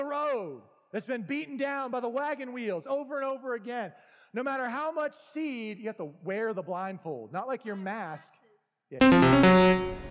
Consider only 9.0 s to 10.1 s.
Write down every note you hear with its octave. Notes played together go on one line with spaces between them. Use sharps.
C4
F3
C3
C#4
F#3